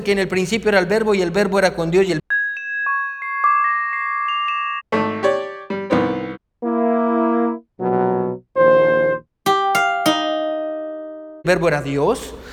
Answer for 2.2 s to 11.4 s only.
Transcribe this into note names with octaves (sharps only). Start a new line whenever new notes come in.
G#6
E7
C#6
C7
D6
A#6
C7
F7
E7
G#1 A3
G4 C#5 D5
G3
C2 D#3 B3 C4
A#3 E4
A#1 B2 F#3
A#1 D#2 C5
G4
F5
D#4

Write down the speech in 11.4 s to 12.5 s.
verbo era Dios.